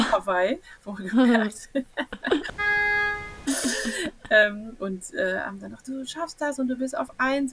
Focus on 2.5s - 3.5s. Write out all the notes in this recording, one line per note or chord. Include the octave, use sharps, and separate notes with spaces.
G#4